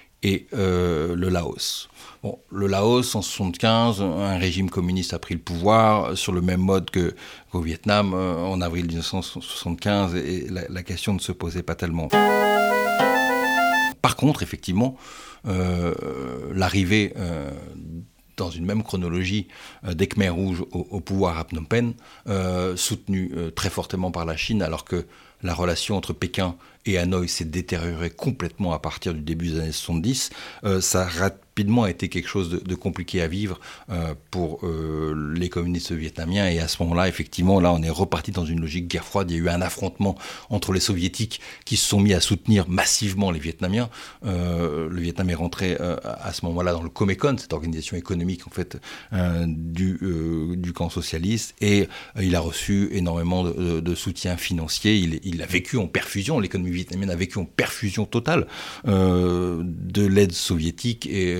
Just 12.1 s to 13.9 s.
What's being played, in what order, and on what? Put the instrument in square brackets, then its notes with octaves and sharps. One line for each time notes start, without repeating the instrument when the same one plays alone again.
[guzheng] G#3 B3 [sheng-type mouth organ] G#4
[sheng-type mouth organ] B4
G#4
F5
B4
F5
[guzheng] A3 C4 [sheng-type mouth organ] B4
[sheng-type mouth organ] A5
B4
A5
F5
A5